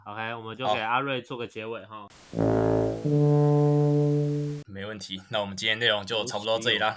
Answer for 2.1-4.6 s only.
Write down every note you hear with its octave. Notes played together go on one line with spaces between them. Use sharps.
A1
D3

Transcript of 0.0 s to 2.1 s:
OK，我们就给阿瑞做个结尾哈。